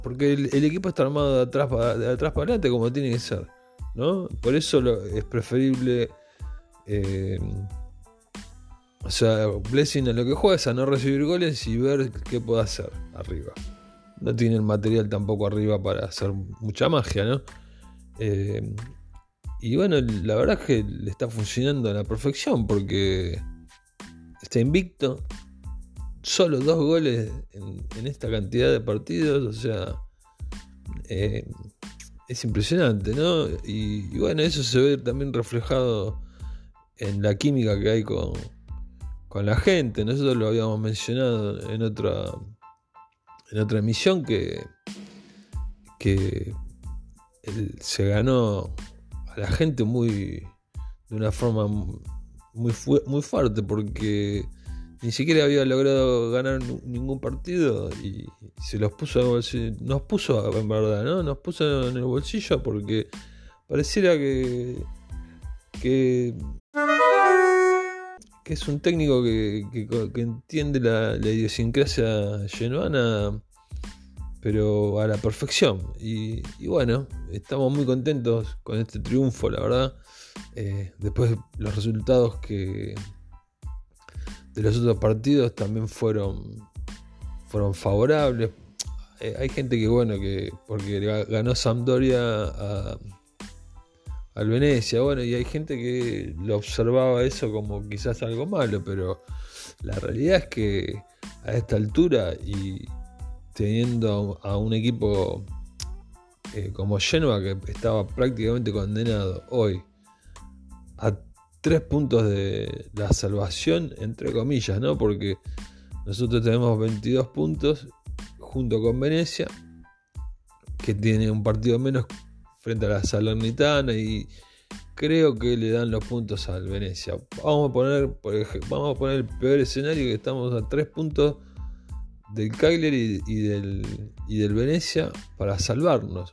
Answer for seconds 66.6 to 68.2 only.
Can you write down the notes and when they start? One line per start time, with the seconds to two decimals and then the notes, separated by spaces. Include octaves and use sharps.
66.76 D4
66.88 D#5
66.99 B4
67.11 G4
67.23 F#4